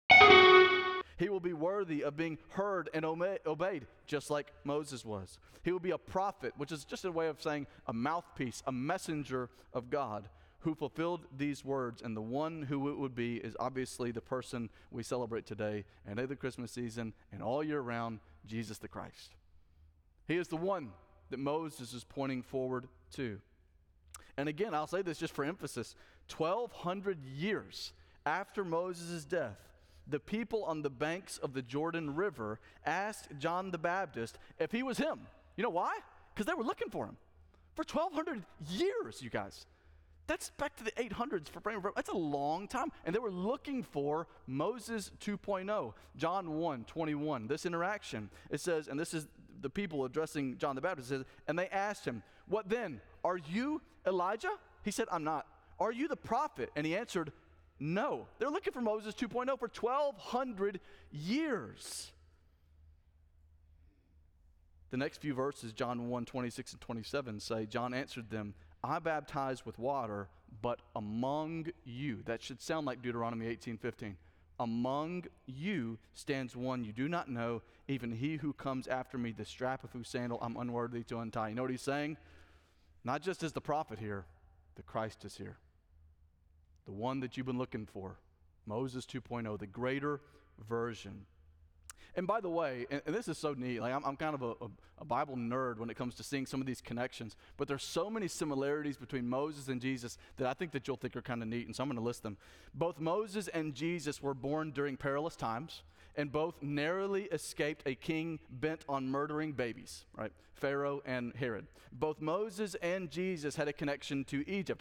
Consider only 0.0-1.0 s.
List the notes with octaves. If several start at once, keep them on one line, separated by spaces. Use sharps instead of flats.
F#5
G#4
F#4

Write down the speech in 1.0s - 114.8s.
He will be worthy of being heard and obeyed, just like Moses was. He will be a prophet, which is just a way of saying a mouthpiece, a messenger of God who fulfilled these words. And the one who it would be is obviously the person we celebrate today and at the Christmas season and all year round, Jesus the Christ. He is the one that Moses is pointing forward to. And again, I'll say this just for emphasis 1,200 years after Moses' death, the people on the banks of the Jordan River asked John the Baptist if he was him. You know why? Because they were looking for him. For 1,200 years, you guys. That's back to the 800s for frame of reference. That's a long time. And they were looking for Moses 2.0, John 1 21. This interaction, it says, and this is the people addressing John the Baptist, says, and they asked him, What then? Are you Elijah? He said, I'm not. Are you the prophet? And he answered, No. They're looking for Moses 2.0 for 1,200 years. The next few verses, John 1 26 and 27, say, John answered them, I baptize with water, but among you, that should sound like Deuteronomy 18 15. Among you stands one you do not know, even he who comes after me, the strap of whose sandal I'm unworthy to untie. You know what he's saying? Not just as the prophet here, the Christ is here. The one that you've been looking for. Moses 2.0, the greater version. And by the way, and, and this is so neat, like I'm, I'm kind of a, a, a, Bible nerd when it comes to seeing some of these connections, but there's so many similarities between Moses and Jesus that I think that you'll think are kind of neat, and so I'm going to list them. Both Moses and Jesus were born during perilous times, and both narrowly escaped a king bent on murdering babies, right? Pharaoh and Herod. Both Moses and Jesus had a connection to Egypt.